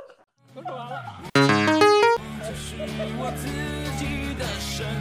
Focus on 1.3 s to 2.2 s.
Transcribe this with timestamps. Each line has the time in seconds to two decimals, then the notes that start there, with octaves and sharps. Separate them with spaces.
1.35 C#3
1.49 G#2
1.67 D#4
1.81 G#4
2.03 A#4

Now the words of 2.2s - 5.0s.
就是我自己的神，